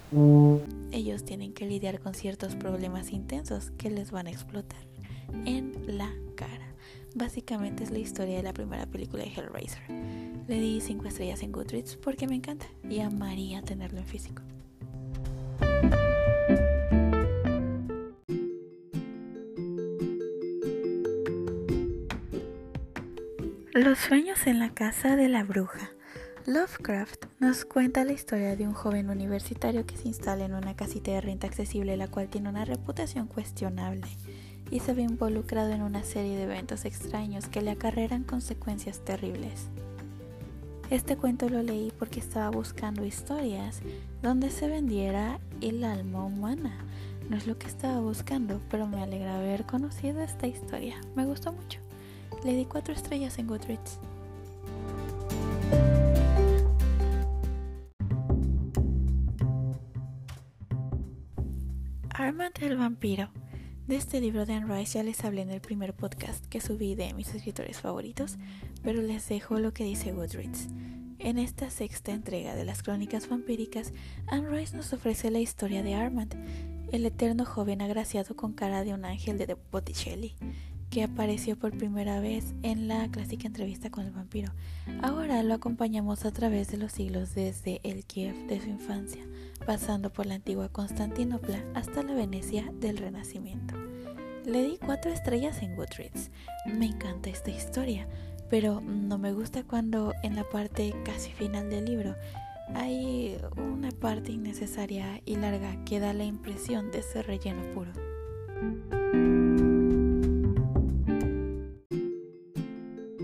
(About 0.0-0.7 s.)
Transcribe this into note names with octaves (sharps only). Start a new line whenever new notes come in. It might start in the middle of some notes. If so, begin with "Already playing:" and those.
D3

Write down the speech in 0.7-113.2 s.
ellos tienen que lidiar con ciertos problemas intensos que les van a explotar en la cara. Básicamente es la historia de la primera película de Hellraiser. Le di 5 estrellas en Goodreads porque me encanta y amaría tenerlo en físico. Los sueños en la casa de la bruja. Lovecraft nos cuenta la historia de un joven universitario que se instala en una casita de renta accesible la cual tiene una reputación cuestionable y se ve involucrado en una serie de eventos extraños que le acarreran consecuencias terribles. Este cuento lo leí porque estaba buscando historias donde se vendiera el alma humana. No es lo que estaba buscando, pero me alegra haber conocido esta historia. Me gustó mucho. Le di cuatro estrellas en Goodreads. Armand el vampiro. De este libro de Anne Rice ya les hablé en el primer podcast que subí de mis escritores favoritos, pero les dejo lo que dice Goodreads. En esta sexta entrega de las crónicas vampíricas, Anne Rice nos ofrece la historia de Armand, el eterno joven agraciado con cara de un ángel de Botticelli, que apareció por primera vez en la clásica entrevista con el vampiro. Ahora lo acompañamos a través de los siglos desde el Kiev de su infancia, pasando por la antigua Constantinopla hasta la Venecia del Renacimiento. Le di cuatro estrellas en Goodreads. Me encanta esta historia, pero no me gusta cuando en la parte casi final del libro hay una parte innecesaria y larga que da la impresión de ser relleno puro.